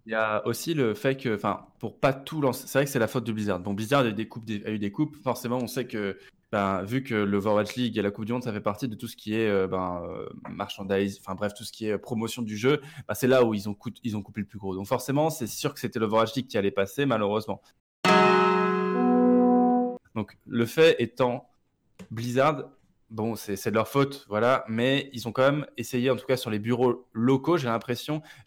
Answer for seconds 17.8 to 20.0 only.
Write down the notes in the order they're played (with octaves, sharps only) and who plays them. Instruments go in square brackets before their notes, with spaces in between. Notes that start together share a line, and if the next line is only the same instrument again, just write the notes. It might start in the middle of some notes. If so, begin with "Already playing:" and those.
[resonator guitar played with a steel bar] F#3 G#3
[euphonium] B3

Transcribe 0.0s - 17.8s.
Il y a aussi le fait que, enfin, pour pas tout lancer, c'est vrai que c'est la faute de Blizzard. Bon, Blizzard a eu des coupes, des- a eu des coupes. Forcément, on sait que, ben, vu que le Overwatch League et la Coupe du Monde, ça fait partie de tout ce qui est, euh, ben, euh, merchandise, enfin bref, tout ce qui est euh, promotion du jeu. ben, c'est là où ils ont, ils ont coupé le plus gros. Donc forcément, c'est sûr que c'était l'Overwatch League qui allait passer, malheureusement.